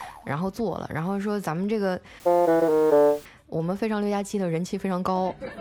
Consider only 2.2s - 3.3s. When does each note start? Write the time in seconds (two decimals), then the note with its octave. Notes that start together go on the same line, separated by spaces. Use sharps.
2.26 F3
2.47 E3
2.61 E3
2.69 D#3
2.91 D3